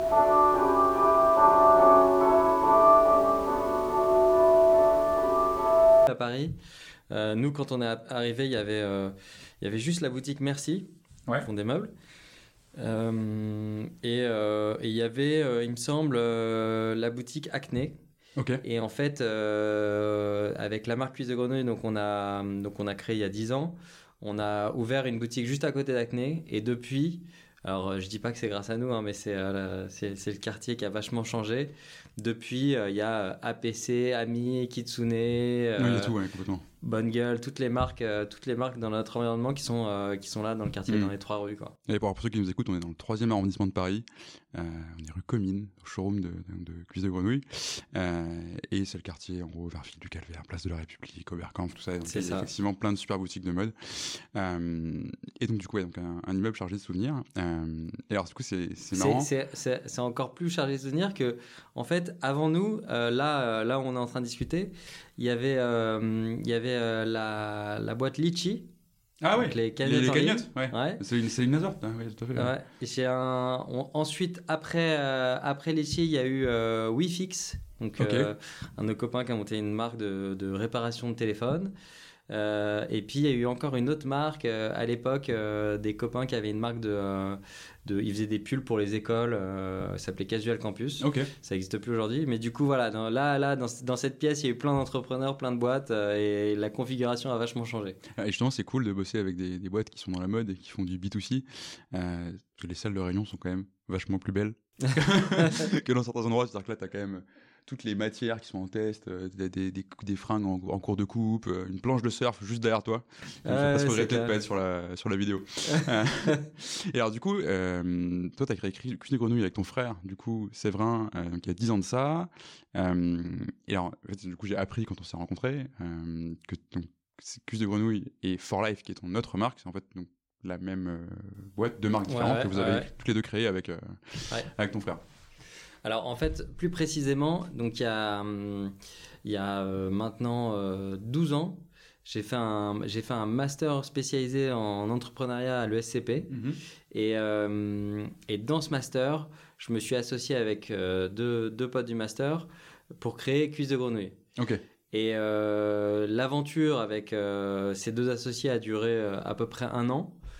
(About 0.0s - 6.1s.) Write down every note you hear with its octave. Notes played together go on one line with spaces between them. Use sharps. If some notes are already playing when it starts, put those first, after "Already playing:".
Already playing: E4 F#4 B4 E5
D4 A4 D5
C#4 G4 B4
E4 G4 B4
F#3 A3 D4 G4
F#3 C#4 F#4 A4
E4 A4 C#5
A3 D4 G4 D5
G3 C#4 G4
B3 D4 F#4
A3 D4 F#4
E4 B4 D5
D4 F#4 A4
C#4 G4 B4
E4 A4 C#5 E5